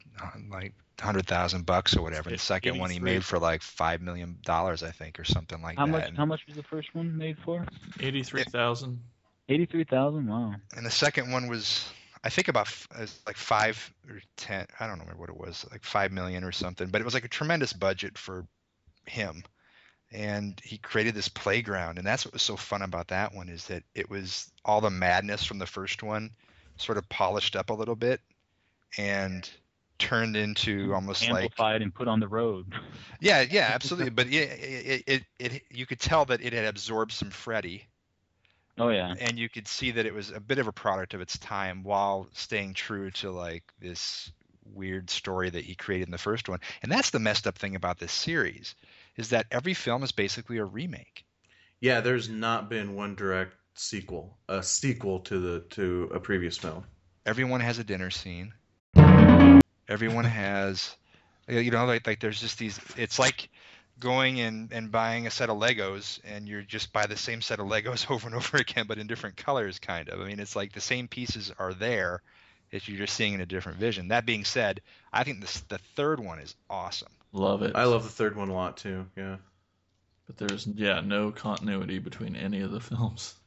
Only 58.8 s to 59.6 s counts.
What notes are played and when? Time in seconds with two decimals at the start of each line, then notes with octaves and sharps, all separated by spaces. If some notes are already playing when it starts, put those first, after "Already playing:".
58.96 F2 D3
59.07 F#3
59.18 A3
59.28 B3
59.40 C#4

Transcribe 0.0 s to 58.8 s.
uh, like hundred thousand bucks or whatever. The second one he made for like five million dollars, I think, or something like How that. much? And- How much was the first one made for? Eighty three thousand. Eighty-three thousand. Wow. and the second one was I think about f- uh, like five or ten. I don't remember what it was, like five million or something. But it was like a tremendous budget for him, and he created this playground. And that's what was so fun about that one is that it was all the madness from the first one, sort of polished up a little bit, and turned into almost like amplified and put on the road. yeah, yeah, absolutely. But it, it, it, it, you could tell that it had absorbed some Freddy Oh yeah. and you could see that it was a bit of a product of its time while staying true to like this weird story that he created in the first one. And that's the messed up thing about this series is that every film is basically a remake. Yeah, there's not been one direct sequel, a sequel to the to a previous film. Everyone has a dinner scene.